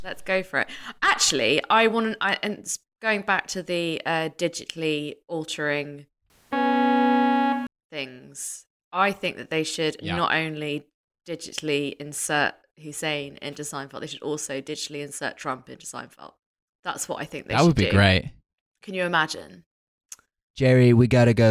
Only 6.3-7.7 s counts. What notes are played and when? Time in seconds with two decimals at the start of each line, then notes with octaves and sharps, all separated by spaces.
6.52 B3 C#4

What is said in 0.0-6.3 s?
Let's go for it. Actually, I want to. And going back to the uh, digitally altering